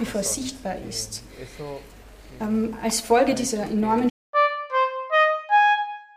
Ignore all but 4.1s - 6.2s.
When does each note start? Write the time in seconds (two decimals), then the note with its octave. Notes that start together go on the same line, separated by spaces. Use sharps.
4.34 D5
4.73 C5
5.12 D#5
5.51 G#5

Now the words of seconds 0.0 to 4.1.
wie vor sichtbar ist. Ähm, als Folge dieser enormen